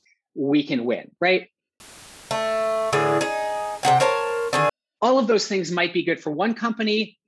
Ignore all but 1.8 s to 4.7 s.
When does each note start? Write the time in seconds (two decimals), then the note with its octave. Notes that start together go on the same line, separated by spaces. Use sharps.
2.31 A3
2.93 A2 D3 E3 G#4
3.21 D#4 G#4
3.83 C3 A#3 F#5 G5
4.00 A#4 C5 C#5 A5
4.53 D3 D#3 G#4